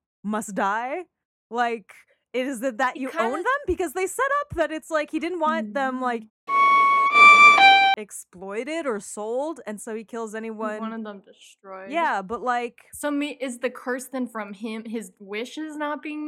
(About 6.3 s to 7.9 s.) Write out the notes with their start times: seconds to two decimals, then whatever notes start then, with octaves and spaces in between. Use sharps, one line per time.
6.51 C#6
7.13 D6
7.61 G5